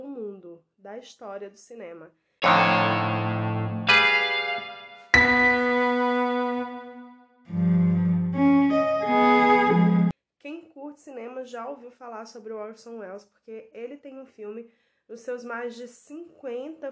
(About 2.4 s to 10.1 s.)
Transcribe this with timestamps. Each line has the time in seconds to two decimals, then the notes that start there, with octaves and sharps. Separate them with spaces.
2.44 F2 A2 D3 D#3 C#5
3.89 G3 G#4 B4 F5
5.14 B3 B6
7.50 G2 F3
8.34 C#4
8.73 D#5
9.03 B3 G#4
9.72 F3 G#3